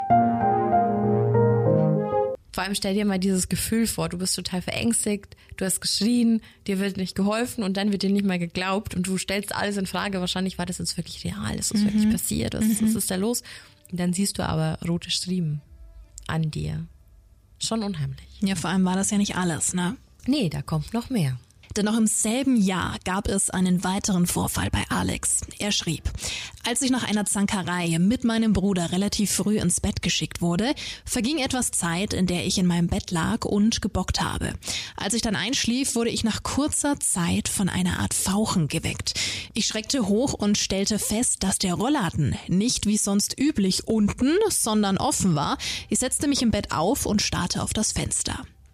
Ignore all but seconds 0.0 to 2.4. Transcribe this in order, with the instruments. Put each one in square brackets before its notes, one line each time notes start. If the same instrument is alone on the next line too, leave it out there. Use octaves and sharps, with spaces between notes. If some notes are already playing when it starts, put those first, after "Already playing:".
Already playing: [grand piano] G5
[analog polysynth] A#2 [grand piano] F5
[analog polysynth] G#3 [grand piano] G5
[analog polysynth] A#2 [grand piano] F5
[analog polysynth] A#2 [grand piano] G#4
[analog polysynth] G#3 [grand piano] A#4
[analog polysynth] D#3 [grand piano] C5
[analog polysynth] G#4
[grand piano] C5